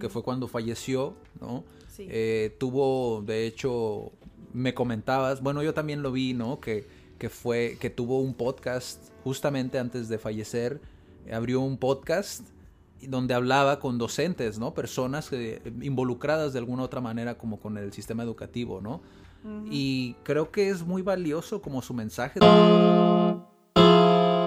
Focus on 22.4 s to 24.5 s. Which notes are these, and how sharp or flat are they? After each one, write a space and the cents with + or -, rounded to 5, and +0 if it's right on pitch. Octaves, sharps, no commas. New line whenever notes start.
F3 +0 G#3 +30 G#4 +0
F3 +0 E4 +0 G#4 +10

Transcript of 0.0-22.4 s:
que fue cuando falleció, ¿no? Sí. Eh, tuvo, de hecho, me comentabas, bueno, yo también lo vi, ¿no? Que, que fue, que tuvo un podcast justamente antes de fallecer, abrió un podcast donde hablaba con docentes, ¿no? Personas que, involucradas de alguna otra manera como con el sistema educativo, ¿no? Uh -huh. Y creo que es muy valioso como su mensaje.